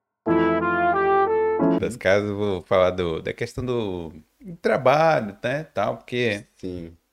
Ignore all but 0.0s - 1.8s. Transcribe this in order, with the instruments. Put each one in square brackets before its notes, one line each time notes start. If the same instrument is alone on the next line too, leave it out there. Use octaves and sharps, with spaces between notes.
[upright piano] F2 E3 A3 [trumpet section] E4
[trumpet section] F4
G4
A4
[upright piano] F3 A3 C#4 E4